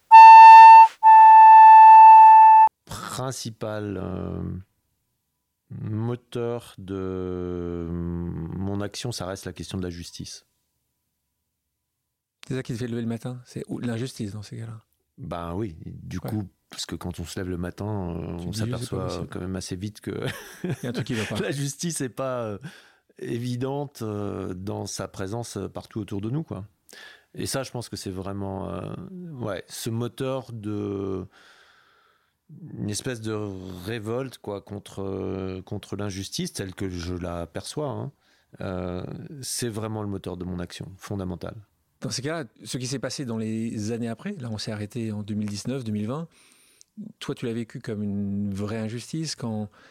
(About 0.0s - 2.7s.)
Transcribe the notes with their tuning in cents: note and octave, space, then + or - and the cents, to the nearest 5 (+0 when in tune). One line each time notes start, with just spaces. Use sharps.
A5 +30
A5 +0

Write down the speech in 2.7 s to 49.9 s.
principal euh, moteur de mon action, ça reste la question de la justice. C'est ça qui te fait lever le matin? C'est l'injustice dans ces cas-là? Ben oui, du coup, parce que quand on se lève le matin, euh, on s'aperçoit quand même assez vite que la justice n'est pas euh, évidente euh, dans sa présence partout autour de nous, quoi. Et ça, je pense que c'est vraiment, ouais, ce moteur de une espèce de révolte, quoi, contre contre l'injustice telle que je la perçois. Hein. c'est vraiment le moteur de mon action fondamentale. Dans ces cas-là, ce qui s'est passé dans les années après, là on s'est arrêté en 2019, 2020, toi tu l'as vécu comme une vraie injustice quand